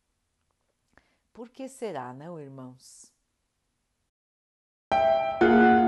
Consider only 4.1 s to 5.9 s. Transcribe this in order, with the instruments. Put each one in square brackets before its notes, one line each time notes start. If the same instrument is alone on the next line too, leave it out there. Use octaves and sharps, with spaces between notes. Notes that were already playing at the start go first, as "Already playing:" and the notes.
[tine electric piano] E5 [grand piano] G5
[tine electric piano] A#3 F#5 F#6 [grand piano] F4 G#4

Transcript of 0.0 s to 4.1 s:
Por que será, não, irmãos?